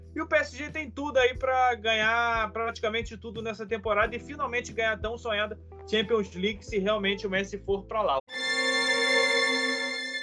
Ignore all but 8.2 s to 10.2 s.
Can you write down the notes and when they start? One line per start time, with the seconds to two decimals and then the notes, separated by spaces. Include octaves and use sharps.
8.34 C4 A#4 C#5 A6 C7